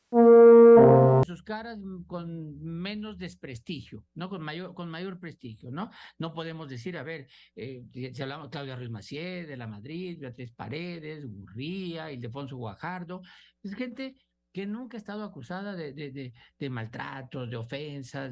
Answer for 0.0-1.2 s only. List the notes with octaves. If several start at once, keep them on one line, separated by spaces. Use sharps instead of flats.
A#3
C3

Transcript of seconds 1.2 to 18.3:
sus caras con menos desprestigio, ¿no? Con mayor, con mayor prestigio, ¿no? No podemos decir, a ver, eh, si hablamos Claudia Ruiz Macié, de la Madrid, Beatriz Paredes, Gurría, Ildefonso Guajardo, es gente que nunca ha estado acusada de, de, de, maltratos, de ofensas,